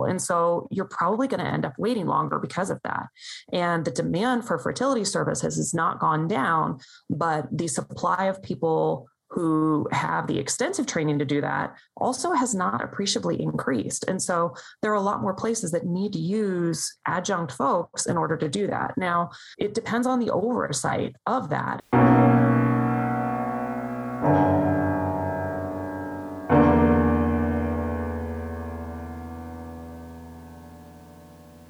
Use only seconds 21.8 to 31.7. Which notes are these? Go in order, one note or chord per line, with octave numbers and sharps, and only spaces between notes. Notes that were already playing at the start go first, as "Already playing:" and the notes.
B1 B2 A#3 C#4
G1 F#2 D3
E2 D3 A#3 D4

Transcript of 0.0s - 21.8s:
And so, you're probably going to end up waiting longer because of that. And the demand for fertility services has not gone down, but the supply of people who have the extensive training to do that also has not appreciably increased. And so there are a lot more places that need to use adjunct folks in order to do that. Now, it depends on the oversight of that.